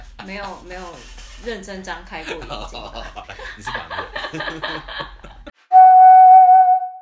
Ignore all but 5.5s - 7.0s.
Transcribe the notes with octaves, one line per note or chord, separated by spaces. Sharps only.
F#5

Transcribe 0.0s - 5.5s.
没有没有认真张开过眼睛 吧。你是盲的，